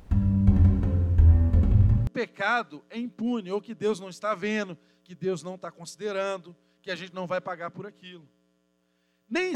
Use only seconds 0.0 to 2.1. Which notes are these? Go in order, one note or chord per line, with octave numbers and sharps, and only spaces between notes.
G2
F#2
G2
F#2
F2
E2
F2
F#2
G#2
A2
A#2